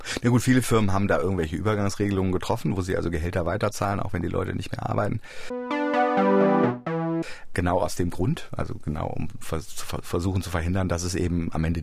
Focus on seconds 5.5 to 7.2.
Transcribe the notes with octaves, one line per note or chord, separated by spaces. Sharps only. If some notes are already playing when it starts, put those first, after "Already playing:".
Already playing: B3
D4
B3
G3
E3
B2
E3